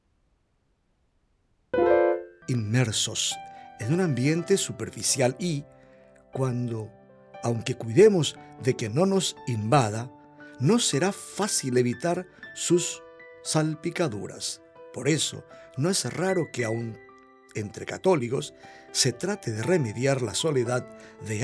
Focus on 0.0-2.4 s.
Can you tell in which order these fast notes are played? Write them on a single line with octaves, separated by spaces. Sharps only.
B4 F4 A4 C5 D5